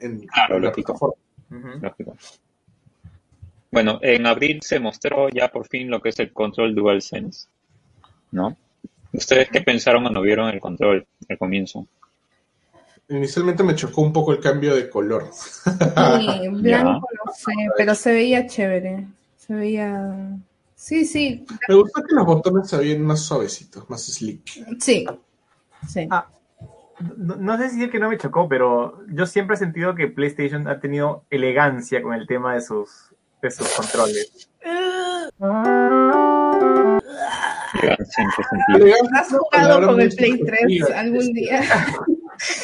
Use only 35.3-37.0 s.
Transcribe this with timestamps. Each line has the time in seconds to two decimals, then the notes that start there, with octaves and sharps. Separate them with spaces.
35.42 G3
35.54 A3
35.64 B3 G4
35.89 C4
36.13 D4 F#4
36.52 G4
36.60 C4 F#4
36.76 G4
36.84 A3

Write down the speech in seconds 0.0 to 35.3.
en, Claro, la lógico. plataforma. Lógico. Bueno, en abril se mostró ya por fin lo que es el control DualSense, ¿no? ¿Ustedes qué pensaron cuando vieron el control al comienzo? Inicialmente me chocó un poco el cambio de color. Sí, blanco, no sé, pero se veía chévere. Se veía. Sí, sí, Me gustó que los botones se veían más suavecitos, más slick. sí. Sí. Ah, no, no sé si es que no me chocó, pero yo siempre he sentido que PlayStation ha tenido elegancia con el tema de sus, de sus controles.